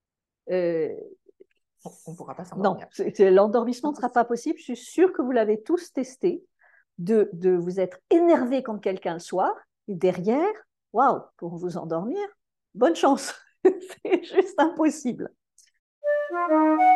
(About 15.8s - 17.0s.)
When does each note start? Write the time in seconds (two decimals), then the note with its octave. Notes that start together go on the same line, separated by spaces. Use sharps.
16.03 D5
16.30 F4
16.47 D#4
16.76 F#5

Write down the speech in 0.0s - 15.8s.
euh, on ne pourra pas s'endormir. Non, l'endormissement ne sera pas possible. Je suis sûre que vous l'avez tous testé, de, de vous être énervé contre quelqu'un le soir, et derrière, waouh, pour vous endormir, bonne chance. c'est juste impossible.